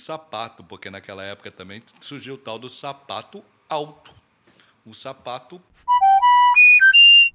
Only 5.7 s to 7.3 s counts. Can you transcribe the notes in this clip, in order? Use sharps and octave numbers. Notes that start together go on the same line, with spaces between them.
B5
G5
B5
D#7
G6
F7